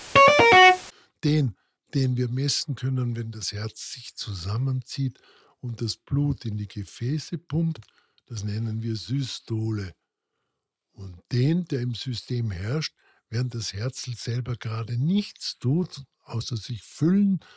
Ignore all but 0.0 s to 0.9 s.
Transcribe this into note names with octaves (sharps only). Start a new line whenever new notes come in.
C#5
D5
A#4
F#4